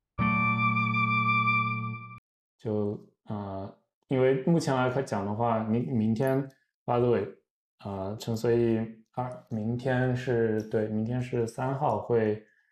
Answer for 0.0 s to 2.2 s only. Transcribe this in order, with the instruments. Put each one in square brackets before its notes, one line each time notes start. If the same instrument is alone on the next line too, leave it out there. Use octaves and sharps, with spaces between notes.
[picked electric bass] A#2 F#3 A3 [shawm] D6